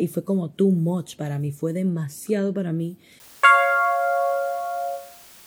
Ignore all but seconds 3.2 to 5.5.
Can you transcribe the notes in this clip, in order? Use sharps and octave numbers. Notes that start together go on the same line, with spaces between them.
C#5 F5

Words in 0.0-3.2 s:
Y fue como too much para mí, fue demasiado para mí.